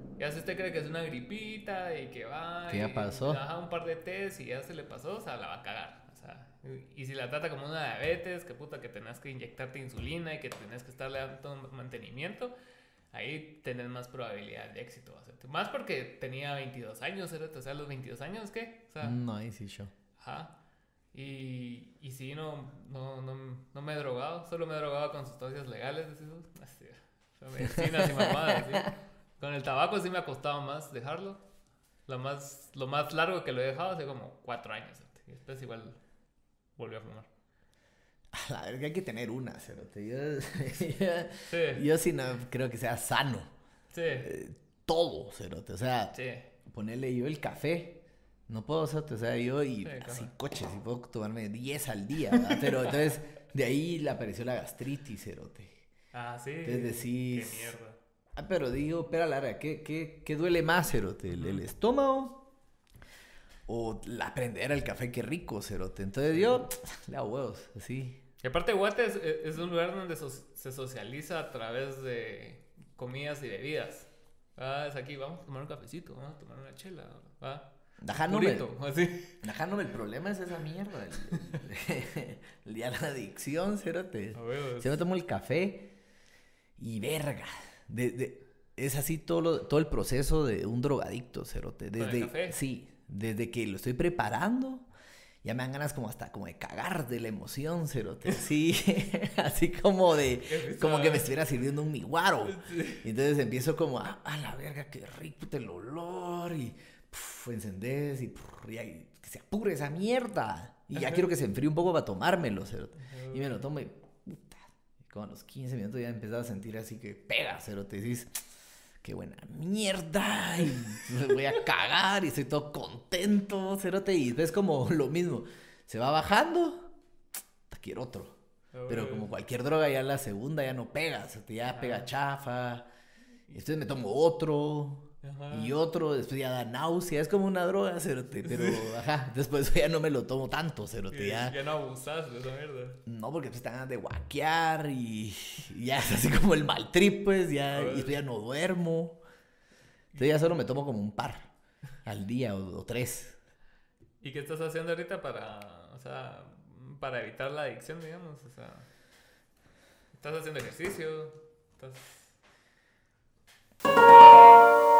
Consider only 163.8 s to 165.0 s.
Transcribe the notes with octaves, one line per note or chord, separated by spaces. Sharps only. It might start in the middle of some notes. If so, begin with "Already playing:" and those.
C#5
A#4
A#5
D5
F5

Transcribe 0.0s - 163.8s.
Ya si usted cree que es una gripita y que va... ¿Qué ya pasó? Baja un par de test y ya se le pasó, o sea, la va a cagar. O sea, y si la trata como una diabetes, que puta que tenés que inyectarte insulina y que tenés que estarle dando mantenimiento, ahí tenés más probabilidad de éxito. Más porque tenía 22 años, o sea, los 22 años, ¿qué? O sea, no, ahí sí yo. Ajá. Y, y sí, no, no, no, no, me he drogado, solo me he drogado con sustancias legales, Así, medicinas y mamadas, Con el tabaco sí me ha costado más dejarlo. Lo más, lo más largo que lo he dejado hace como cuatro años. Y después igual volvió a fumar. A la verga hay que tener una, cerote. Yo, sí. yo sí no creo que sea sano. Sí. Eh, todo, cerote. O sea, Sí. ponerle yo el café. No puedo, cerote. O sea, yo y Sí, así claro. coches, y puedo tomarme 10 al día. ¿verdad? Pero entonces, de ahí le apareció la gastritis, cerote. Ah, sí. Entonces decís- Qué mierda. Ah, pero digo, espera, Lara, ¿qué, qué, qué duele más, cerote? ¿El, el estómago? O la prendera el café, qué rico, cerote. Entonces yo, le hago huevos, así. Y aparte, Guate es, es un lugar donde so- se socializa a través de comidas y bebidas. Ah, es aquí, vamos a tomar un cafecito, vamos a tomar una chela. Va. Ajá, no me- así. Ajá, no, el problema es esa mierda. El, la adicción, cerote. Se me tomo el café y verga. De, de- es así todo, lo- todo el proceso de un drogadicto, cerote. ¿Con el Desde, café? Sí, desde que lo estoy preparando, ya me dan ganas como hasta como de cagar de la emoción, cerote. Sí, así como de, como que me estuviera sirviendo un miguaro. Y entonces empiezo como, a, a la verga, qué rico el olor y puf, encendés y, puf, y ahí, que se apure esa mierda. Y ya quiero que se enfríe un poco para tomármelo, cerote. Y me lo tomo y puta. Como a los 15 minutos ya empezaba a sentir así que pega, cerote. Y dices, qué buena mierda. Y me voy a cagar y estoy todo contento, cerote. Y ves como lo mismo. Se va bajando, te quiero otro. Pero como cualquier droga, ya la segunda ya no pega, o sea, ya pega chafa. Y después me tomo otro. Ajá. Y otro, después ya da náusea. Es como una droga, cerote. Pero, ajá, después ya no me lo tomo tanto, cerote. Y Ya, ya no abusas de esa mierda. no, porque pues te ganas de guaquear y, y ya es así como el mal trip, pues. Ya, y después ya no duermo. Entonces ya solo me tomo como un par al día o, o tres. ¿Y qué estás haciendo ahorita para, o sea, para evitar la adicción, digamos? O sea, ¿estás haciendo ejercicio? ¿Estás... O